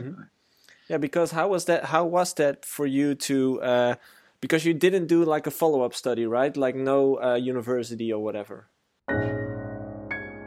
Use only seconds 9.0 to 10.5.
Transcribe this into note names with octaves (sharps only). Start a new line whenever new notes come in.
A#1 G#2 G#3 C#4 F#6 A#6
G#6 C#7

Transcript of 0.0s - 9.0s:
Mm-hmm. Yeah, because how was that? How was that for you to? Uh, because you didn't do like a follow up study, right? Like no uh, university or whatever.